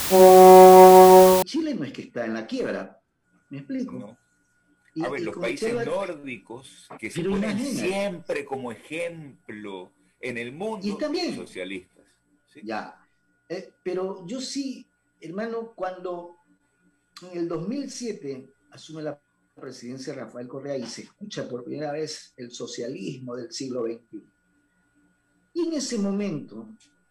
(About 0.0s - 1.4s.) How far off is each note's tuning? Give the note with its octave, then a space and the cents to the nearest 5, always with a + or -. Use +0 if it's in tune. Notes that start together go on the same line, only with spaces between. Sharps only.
F#3 +5